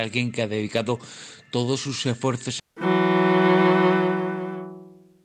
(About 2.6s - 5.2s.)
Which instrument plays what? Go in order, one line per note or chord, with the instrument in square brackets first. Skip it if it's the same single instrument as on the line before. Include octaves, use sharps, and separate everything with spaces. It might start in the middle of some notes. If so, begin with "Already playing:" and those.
[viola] E3 F#3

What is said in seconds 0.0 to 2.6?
alguien que ha dedicado todos sus esfuerzos